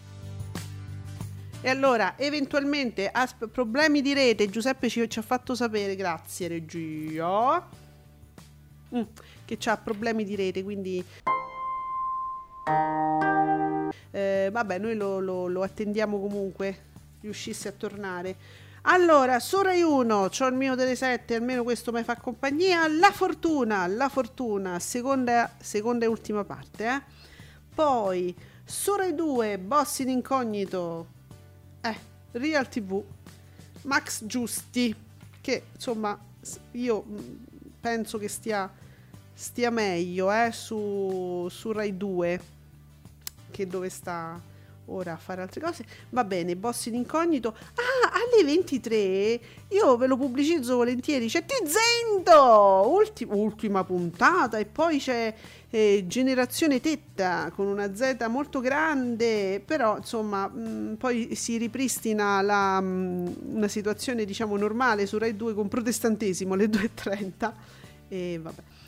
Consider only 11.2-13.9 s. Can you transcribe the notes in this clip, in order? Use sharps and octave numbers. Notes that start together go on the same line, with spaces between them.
C6
D#3
G4